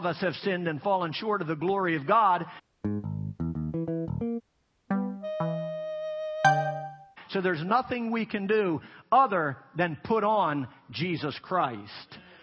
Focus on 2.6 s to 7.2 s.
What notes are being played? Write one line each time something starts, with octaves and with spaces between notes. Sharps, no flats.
G#2
G#1
E2
D#2
E3
E3
D#1
A#3
G3 B3
D#5
E3
D3 D5 G5 G6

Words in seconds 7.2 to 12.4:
So there's nothing we can do other than put on Jesus Christ.